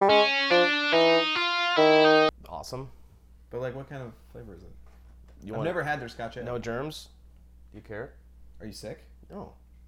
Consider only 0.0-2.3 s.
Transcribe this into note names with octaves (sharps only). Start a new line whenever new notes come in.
G3
G#3 C#4
F3 D4
E3 D#4
F4
D#3 E4
D#4